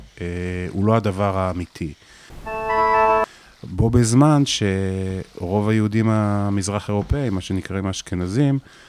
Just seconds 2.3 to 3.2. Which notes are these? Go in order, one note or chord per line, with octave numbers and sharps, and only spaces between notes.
A3 A5
B5
E4
A5
E4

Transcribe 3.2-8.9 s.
בו בזמן שרוב היהודים המזרח אירופאים, מה שנקראים האשכנזים,